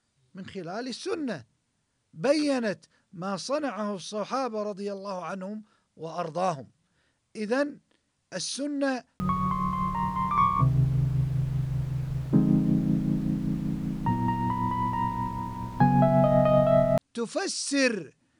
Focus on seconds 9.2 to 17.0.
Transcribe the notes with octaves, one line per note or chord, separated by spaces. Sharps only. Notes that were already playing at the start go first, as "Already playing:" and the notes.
Already playing: F#2 D3 F#3 D#6
C#6
C6
C6
A#5
C6
D6
C#6
C#2 C3 D#3
D3 F3 G#3 C4 D#4
A#2 F#3 B3 E4 A#5
A#5
B5
B5
A#5
C#3 F#3 B3 G#5
E5
D#5
D#5
E5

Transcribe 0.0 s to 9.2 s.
من خلال السنة بينت ما صنعه الصحابة رضي الله عنهم وأرضاهم. إذا السنة